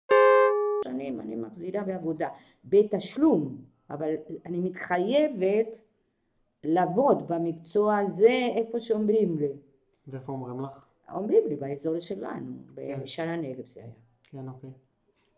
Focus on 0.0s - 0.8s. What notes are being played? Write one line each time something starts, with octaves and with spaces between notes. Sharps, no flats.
G#4 C5